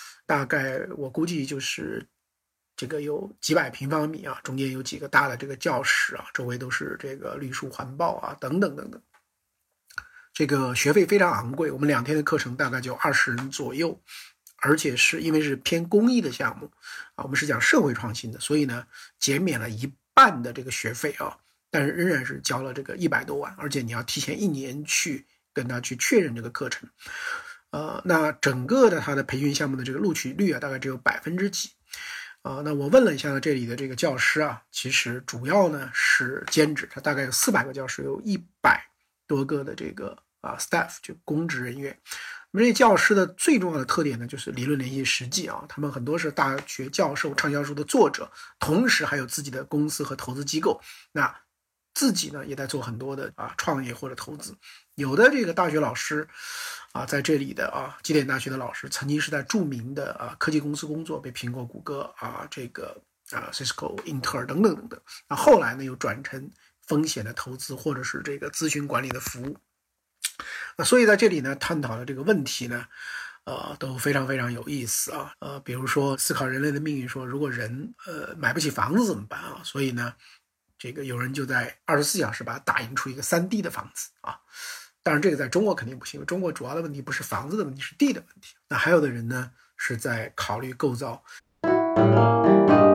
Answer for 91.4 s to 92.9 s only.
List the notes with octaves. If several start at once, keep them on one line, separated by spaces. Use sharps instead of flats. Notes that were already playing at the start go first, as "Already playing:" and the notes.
E4 F#4
A2 G3
A#3 C#4
E3 G3
G2 G#3 G4 D#5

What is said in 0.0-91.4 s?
大概我估计就是。这个有几百平方米啊，中间有几个大的这个教室啊，周围都是这个绿树环抱啊，等等等等。这个学费非常昂贵，我们两天的课程大概就二十人左右，而且是因为是偏公益的项目啊，我们是讲社会创新的，所以呢减免了一半的这个学费啊，但是仍然是交了这个一百多万，而且你要提前一年去跟他去确认这个课程。呃，那整个的他的培训项目的这个录取率啊，大概只有百分之几。啊，那我问了一下，这里的这个教师啊，其实主要呢是兼职，他大概有四百个教师，有一百 多个的这个啊 staff 就公职人员。那么这教师的最重要的特点呢，就是理论联系实际啊，他们很多是大学教授、畅销书的作者，同时还有自己的公司和投资机构。那自己呢也在做很多的啊创业或者投资。有的这个大学老师，啊，在这里的啊，基点大学的老师，曾经是在著名的啊科技公司工作，被苹果、谷歌啊，这个 啊，Cisco、英特尔等等等等。那后来呢，又转成风险的投资或者是这个咨询管理的服务。那所以在这里呢，探讨的这个问题呢，呃，都非常非常有意思啊。呃，比如说思考人类的命运，说如果人呃买不起房子怎么办啊？所以呢，这个有人就在二十四小时把它打印出一个三 D 的房子啊。当然，这个在中国肯定不行。中国主要的问题不是房子的问题，是地的问题。那还有的人呢，是在考虑构造